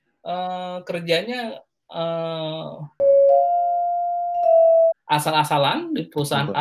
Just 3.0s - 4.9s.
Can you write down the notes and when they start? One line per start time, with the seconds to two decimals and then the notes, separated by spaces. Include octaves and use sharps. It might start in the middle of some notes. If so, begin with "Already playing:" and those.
Already playing: C#5
3.29 F5
4.35 F5
4.43 E5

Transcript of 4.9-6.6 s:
asal-asalan di perusahaan Betul.